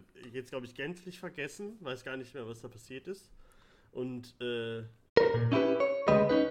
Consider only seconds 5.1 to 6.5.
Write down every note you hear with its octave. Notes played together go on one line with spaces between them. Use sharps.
A#4
A#2
C#4 D#4 E4 G4 B4
C#5
D2 C#3 G#3 G4 B4 D#5
C#4 D#4 B4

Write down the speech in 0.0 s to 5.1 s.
jetzt glaube ich gänzlich vergessen, weiß gar nicht mehr, was da passiert ist. Und äh,